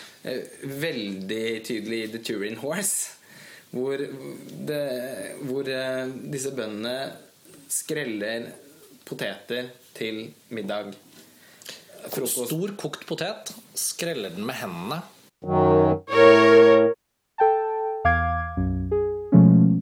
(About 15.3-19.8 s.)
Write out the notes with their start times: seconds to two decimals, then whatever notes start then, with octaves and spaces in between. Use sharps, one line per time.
15.45 F#2 D#3 F#3
16.10 A2 A#4 C#5
17.38 A4 G5 A5
18.04 E2 F5 D6 G#6
18.57 B1 F#2
18.91 G#4
19.32 B2 F3 G#3 A3 B3 C#4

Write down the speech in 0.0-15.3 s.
eh, veldig tydelig i The Turin Horse. Hvor, det, hvor eh, disse bøndene skreller poteter til middag. Frokost. Stor kokt potet, skreller den med hendene,